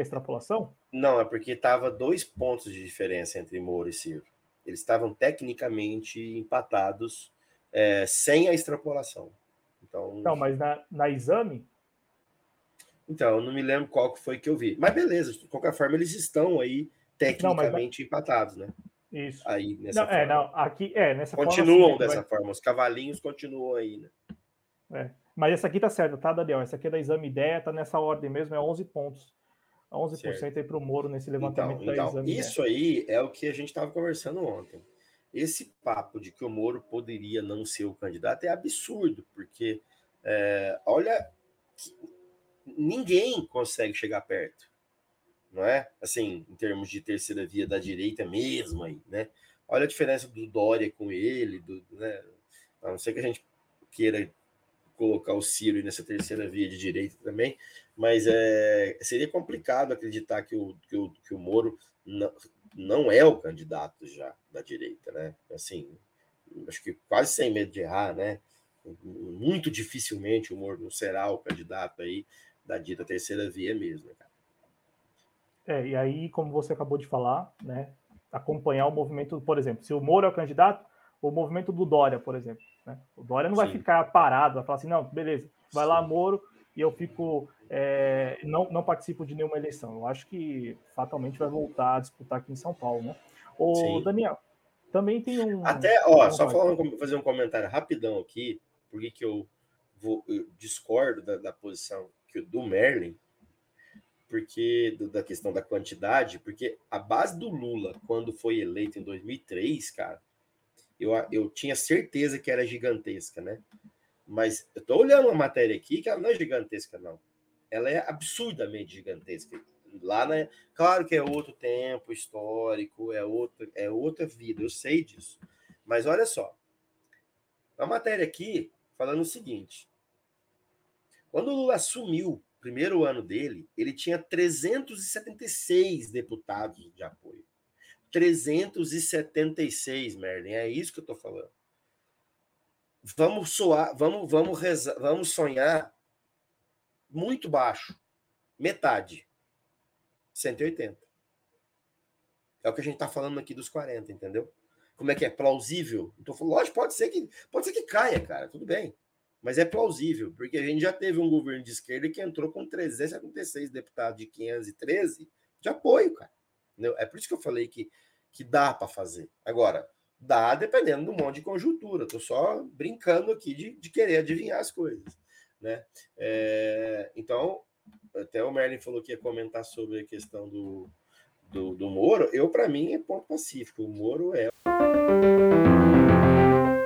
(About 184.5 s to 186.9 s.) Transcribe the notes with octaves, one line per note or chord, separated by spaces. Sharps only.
F4
D4
D4
G3
G3
G3
E3
F2
E3
C3
F2
C3
G4
C4
C5